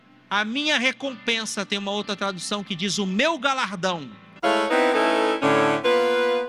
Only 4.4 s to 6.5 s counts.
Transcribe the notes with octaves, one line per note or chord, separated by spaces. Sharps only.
G#3 A3 E4 C#5 F5
B3 C4 D#4 E4 B4
A3 C#4 D#4 E4 A4 B4
A2 D3 C#4
A#3 B3 F4 B4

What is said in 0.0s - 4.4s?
a minha recompensa, tem uma outra tradução que diz: o meu galardão